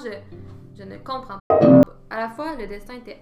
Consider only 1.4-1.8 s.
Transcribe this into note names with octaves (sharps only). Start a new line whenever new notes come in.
D#5
C3 F3 A#3 D5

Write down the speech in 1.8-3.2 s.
pas. À la fois, le destin était